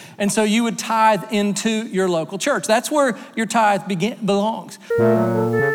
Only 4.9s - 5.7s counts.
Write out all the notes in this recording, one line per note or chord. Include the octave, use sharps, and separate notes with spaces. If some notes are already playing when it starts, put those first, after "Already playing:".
Already playing: A#4
A#2 A3
F#3
A4
A4
C#3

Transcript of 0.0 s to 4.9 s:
And so you would tithe into your local church. That's where your tithe begin, belongs.